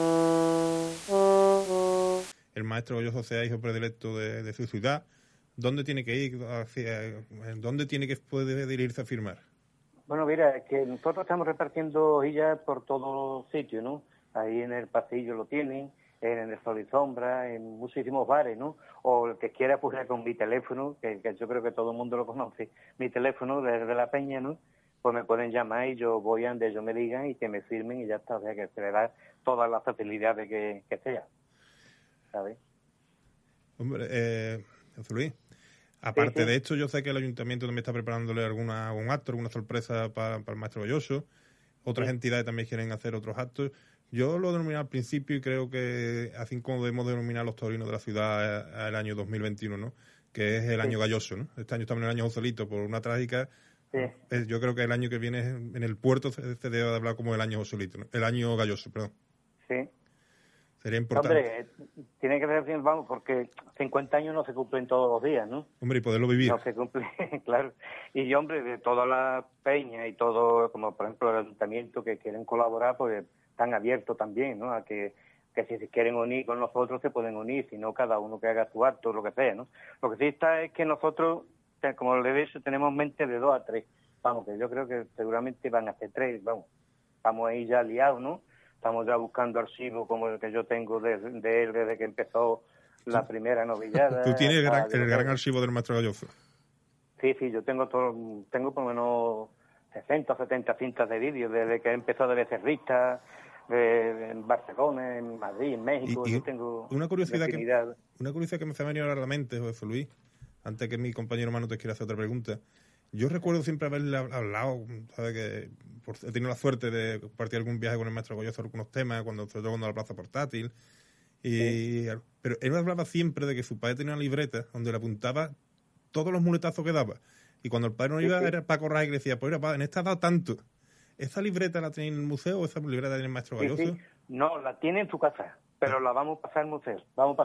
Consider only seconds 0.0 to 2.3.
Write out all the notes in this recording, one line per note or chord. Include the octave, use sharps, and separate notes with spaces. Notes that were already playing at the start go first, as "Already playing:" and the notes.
Already playing: E3
G3
F#3